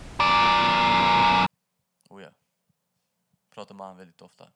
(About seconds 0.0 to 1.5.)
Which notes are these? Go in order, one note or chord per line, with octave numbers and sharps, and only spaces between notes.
F#2 D5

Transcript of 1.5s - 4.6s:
Och ja, pratar med honom väldigt ofta.